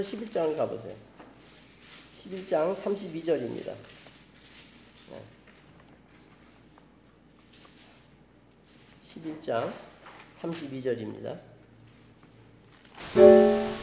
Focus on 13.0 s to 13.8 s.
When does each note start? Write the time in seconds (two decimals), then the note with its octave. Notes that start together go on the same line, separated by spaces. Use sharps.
13.15 A3 F#4 G#4 D5 G5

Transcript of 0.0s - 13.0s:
11장을 가보세요. 11장 32절입니다. 11장 32절입니다.